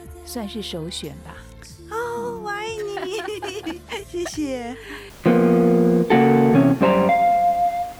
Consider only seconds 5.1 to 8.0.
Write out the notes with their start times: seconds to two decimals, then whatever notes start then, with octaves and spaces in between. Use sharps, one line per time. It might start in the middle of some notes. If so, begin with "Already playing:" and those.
5.26 F3 A#3 B3
6.10 C#3 A#3 F#4 A4
6.53 E2 C3 C#4
6.81 F#2 G3 C5 A5 A#5
7.09 F5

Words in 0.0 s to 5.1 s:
算是首选吧。哦，我爱你， 谢谢。